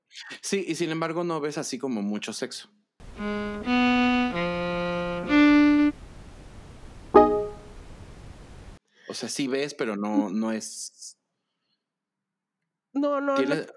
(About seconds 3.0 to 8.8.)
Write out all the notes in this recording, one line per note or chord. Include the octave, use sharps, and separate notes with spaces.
G#3
B3
F3
D4
B1 G#4 D#5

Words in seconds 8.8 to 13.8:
O sea, sí ves, pero no, no es. No, no, no